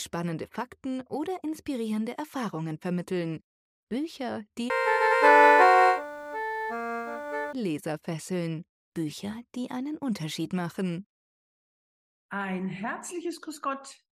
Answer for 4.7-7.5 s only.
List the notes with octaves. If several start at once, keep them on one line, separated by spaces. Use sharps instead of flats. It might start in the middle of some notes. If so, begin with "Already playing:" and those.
Already playing: A#4 C5
A4
A4
A#4
D4 A4 B4
F#4 A#4 C5
D4
A4
A#3
D4
A4